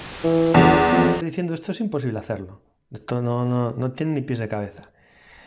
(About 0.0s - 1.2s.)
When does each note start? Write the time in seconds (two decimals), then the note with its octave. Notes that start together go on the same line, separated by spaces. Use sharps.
0.24 E3
0.54 G1 E2
0.92 F2